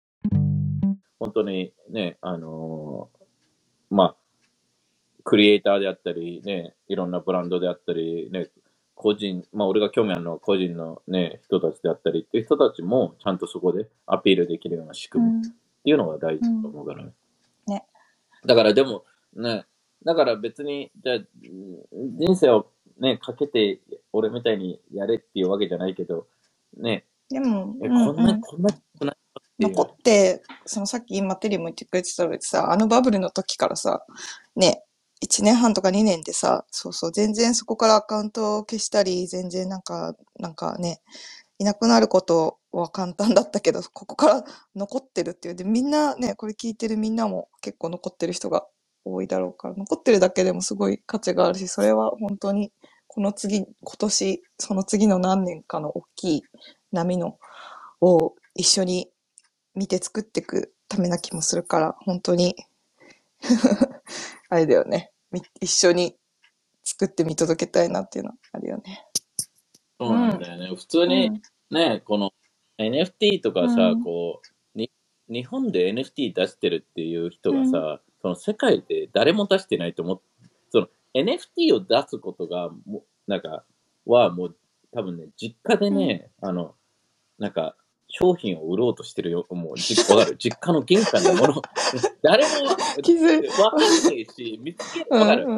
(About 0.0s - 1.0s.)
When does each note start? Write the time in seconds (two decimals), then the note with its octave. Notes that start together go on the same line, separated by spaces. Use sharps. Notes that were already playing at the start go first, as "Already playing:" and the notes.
0.24 G#3
0.31 G2 D3 G3
0.83 G3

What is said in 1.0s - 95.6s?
本当にね、あのーまあ、クリエイターであったり、ね、いろんなブランドであったり、ね、個人、まあ俺が興味あるのは個人のね、人たちであったりっていう人たちもちゃんとそこでアピールできるような仕組みっていうのが大事だと思うからね。だからでも、ね、だから別に、じゃあ、うん人生をね、かけて俺みたいにやれっていうわけじゃないけど、ね、でも、えうんこんな、うんこんなことないっていう残って、そのさっき今テリーも言ってくれてたのでさ、あのバブルの時からさ、ね、1年半とか2年でさ、そうそう、全然そこからアカウントを消したり、全然なんか、なんかね、いなくなることは簡単だったけど、ここから残ってるっていう。で、みんなね、これ聞いてるみんなも結構残ってる人が多いだろうから、残ってるだけでもすごい価値があるし、それは本当にこの次、今年、その次の何年かの大きい波のを一緒に見て作っていくためな気もするから、本当に、あれだよね。み一緒に作って見届けたいなっていうのはあるよね。そうなんだよね。普通うにん。ね、この NFT とかさ、うん。こう、に、日本で NFT 出してるっていう人がさ、その世界で誰も出してないと思っ その NFT を出すことが、もうなんか、はもう多分ね、実家でね、あの、なんか、商品を売ろうとしてるよ。もう、実わかる？実家の玄関のもの、誰もわ気づいわかんないし、見つけわかる、うん。